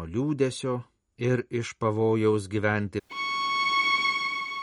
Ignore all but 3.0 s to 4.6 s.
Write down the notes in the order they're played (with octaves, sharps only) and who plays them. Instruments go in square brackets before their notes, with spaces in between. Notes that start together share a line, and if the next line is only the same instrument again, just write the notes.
[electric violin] C#6 C#7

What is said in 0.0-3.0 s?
liūdėsio ir iš pavojaus gyventi